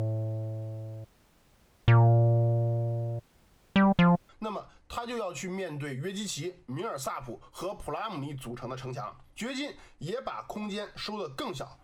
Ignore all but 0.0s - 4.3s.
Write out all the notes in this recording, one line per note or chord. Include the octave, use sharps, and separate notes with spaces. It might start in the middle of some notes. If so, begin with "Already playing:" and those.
Already playing: A2
A#2
G3
F3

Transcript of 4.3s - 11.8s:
那么他就要去面对约基奇、米尔萨普和普拉姆尼组成的城墙。掘金也把空间收得更小。